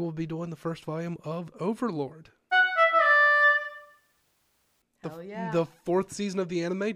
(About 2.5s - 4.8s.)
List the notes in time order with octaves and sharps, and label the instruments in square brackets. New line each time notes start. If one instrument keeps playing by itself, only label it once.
[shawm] F#5
E5
E5
D5